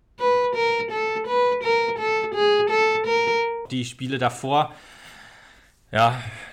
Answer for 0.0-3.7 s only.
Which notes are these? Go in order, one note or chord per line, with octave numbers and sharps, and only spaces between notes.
B4
A#4
A4
B4
A#4
A4
G#4
A4
A#4